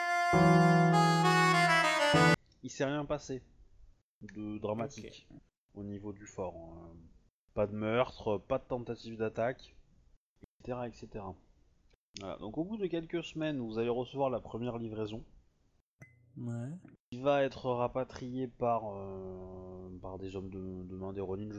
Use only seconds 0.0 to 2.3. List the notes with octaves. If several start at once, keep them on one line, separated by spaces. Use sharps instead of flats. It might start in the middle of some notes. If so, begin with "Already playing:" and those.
Already playing: F4
E3 F#3
G#4
F#4
F4
E4
D#4
D4
D3 E3 B3